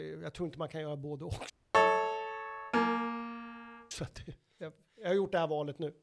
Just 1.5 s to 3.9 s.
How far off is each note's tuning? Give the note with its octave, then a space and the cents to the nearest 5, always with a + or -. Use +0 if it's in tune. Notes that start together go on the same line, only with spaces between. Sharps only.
A4 +0 C#5 +0 E5 -45
A#3 +0 A#4 -25 G#5 +35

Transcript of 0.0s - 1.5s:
jag tror inte man kan göra både och.